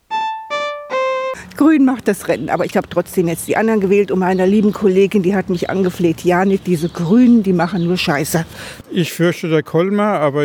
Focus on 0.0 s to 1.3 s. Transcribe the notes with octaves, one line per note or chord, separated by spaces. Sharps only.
A5
D5
C5